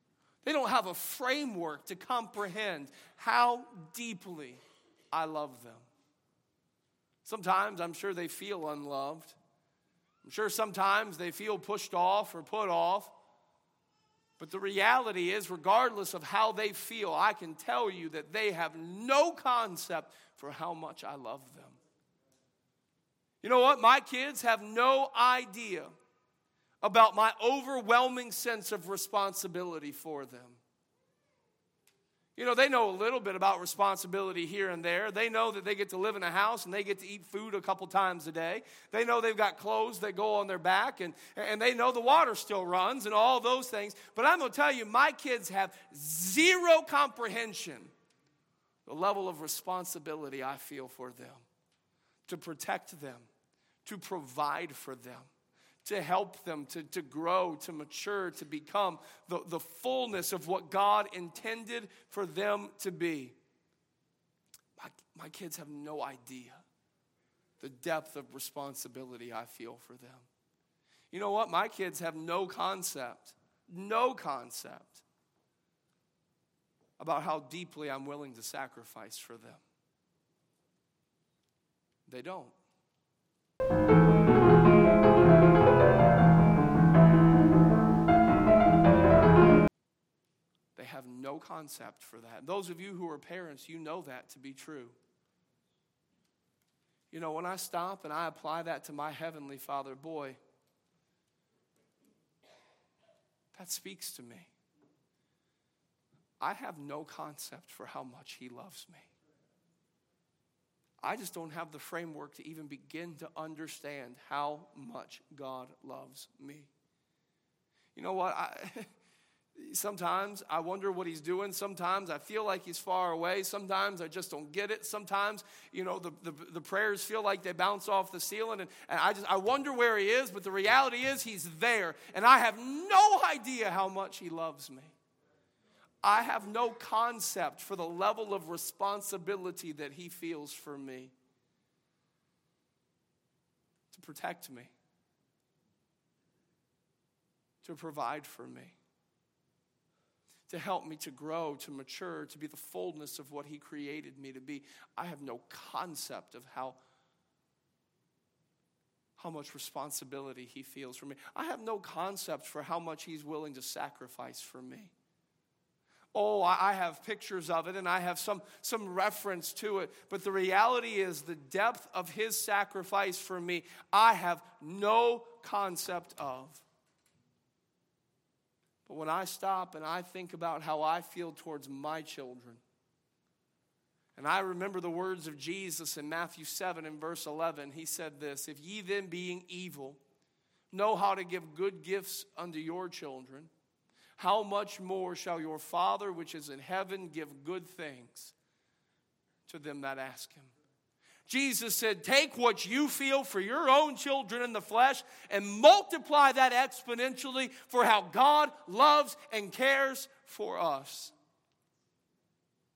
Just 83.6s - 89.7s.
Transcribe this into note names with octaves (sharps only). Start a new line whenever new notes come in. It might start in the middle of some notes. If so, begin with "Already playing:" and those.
Already playing: C5
G#1
E2 A4
G#3
B2 A4
G#4
F4
E2 G#4
G#3 F4
F3 E4
C3 G#4
F4
E2
E4
F3 F4
G#4
C3
B4
D2 D5
E1 F5
E2 F5
G#3
D3
E2
A1 E5
E3
G#2
A1
A3
E3
A2 F5
B1
G#3 E5
F5
E3
F5
F2 D5
F1
E5
E2 G#4
F4
G#3
D4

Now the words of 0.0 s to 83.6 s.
They don't have a framework to comprehend how deeply I love them. Sometimes I'm sure they feel unloved. I'm sure sometimes they feel pushed off or put off. But the reality is, regardless of how they feel, I can tell you that they have no concept for how much I love them. You know what? My kids have no idea about my overwhelming sense of responsibility for them. You know, they know a little bit about responsibility here and there. They know that they get to live in a house and they get to eat food a couple times a day. They know they've got clothes that go on their back and, and they know the water still runs and all those things. But I'm going to tell you, my kids have zero comprehension the level of responsibility I feel for them to protect them, to provide for them to help them to, to grow, to mature, to become the, the fullness of what God intended for them to be. My, my kids have no idea the depth of responsibility I feel for them. You know what? My kids have no concept, no concept about how deeply I'm willing to sacrifice for them. They don't.